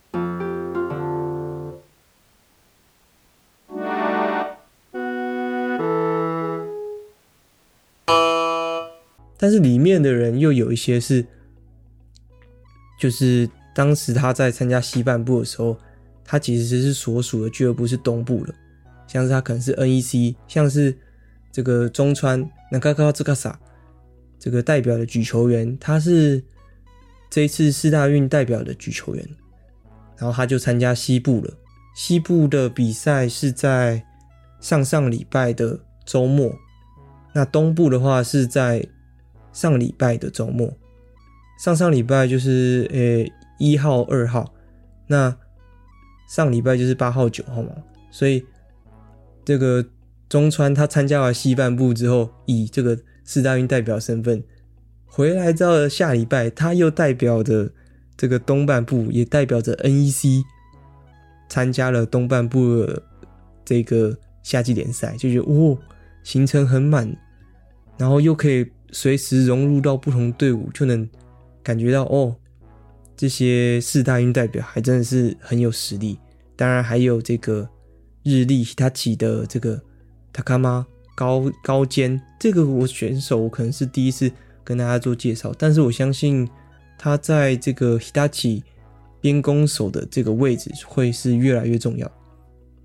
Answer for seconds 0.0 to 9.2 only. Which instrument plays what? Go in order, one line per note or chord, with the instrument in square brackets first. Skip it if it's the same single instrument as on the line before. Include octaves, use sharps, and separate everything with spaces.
[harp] F2
G4
F4
D3
[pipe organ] G3 A3 D4 D#4 F#4
[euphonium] B3 [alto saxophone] F#4
[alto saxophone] E3 [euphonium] A4
[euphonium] G#4
[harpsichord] E3